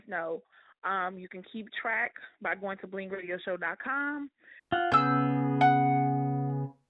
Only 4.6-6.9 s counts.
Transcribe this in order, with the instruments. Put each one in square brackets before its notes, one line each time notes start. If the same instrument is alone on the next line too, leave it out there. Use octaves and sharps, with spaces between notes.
[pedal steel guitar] F4 F#5
[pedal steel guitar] C#3 B3 G#4 [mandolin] E6 G6
[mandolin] F#5